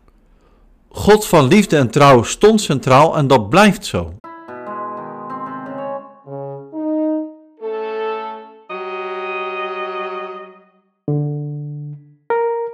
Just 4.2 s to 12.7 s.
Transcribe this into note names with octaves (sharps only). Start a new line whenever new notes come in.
E4
B2
G#3
D#3
C4
C3
C#3
C#5
C#3
D#4
A3 C#4 A4
F#3 G3 D#5
D3
A#4